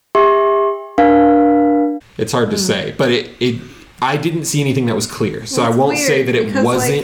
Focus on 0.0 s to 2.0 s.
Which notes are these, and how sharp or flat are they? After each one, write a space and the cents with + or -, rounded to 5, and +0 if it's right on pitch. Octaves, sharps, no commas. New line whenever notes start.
G4 +40 E5 -20 C6 +40
D4 +0 A#4 +40 F5 +0